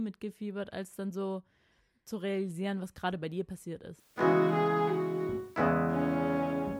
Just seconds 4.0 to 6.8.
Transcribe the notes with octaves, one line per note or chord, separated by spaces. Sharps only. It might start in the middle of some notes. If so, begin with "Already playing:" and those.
C#3 E3 G#3 B3 F#4
G#4
F#4
E2 C#3 G#3 B3 E4
C#4